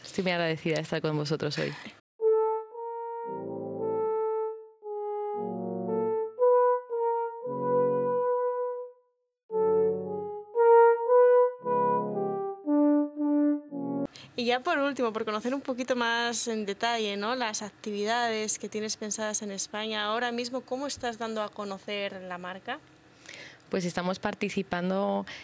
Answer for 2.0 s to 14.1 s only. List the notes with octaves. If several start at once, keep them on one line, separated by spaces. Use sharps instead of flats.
A4
A#4
A2 E3 G3 C4
A4
G#4
A#2 F#3 A#3
A4
B4
A#4
C#3 F#3 A#3 B4
G2 D3 F#3 A4
G#4
A#4
B4
C#3 F3 G#3 B3 B4
G4
D4
D4
C3 F3 A#3 C#4